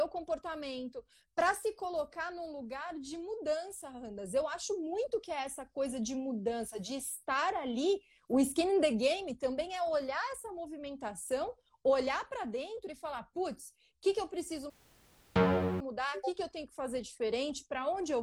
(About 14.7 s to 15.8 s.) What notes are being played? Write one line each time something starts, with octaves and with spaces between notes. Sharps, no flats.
F#2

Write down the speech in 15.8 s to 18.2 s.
mudar, o que, que eu tenho que fazer diferente, para onde eu